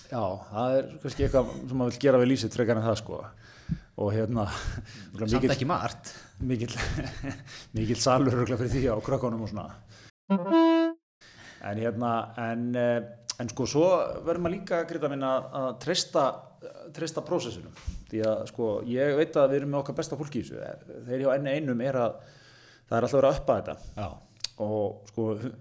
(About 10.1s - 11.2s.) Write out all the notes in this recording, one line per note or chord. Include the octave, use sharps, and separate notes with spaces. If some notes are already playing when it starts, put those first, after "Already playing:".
G3
F3
G3
E4